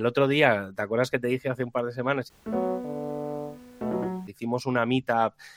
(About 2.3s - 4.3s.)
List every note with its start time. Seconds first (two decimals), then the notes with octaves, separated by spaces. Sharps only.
2.46 A3
2.53 F#3 B3
2.85 D3
3.81 B2 A3
3.91 F#3
4.02 F#3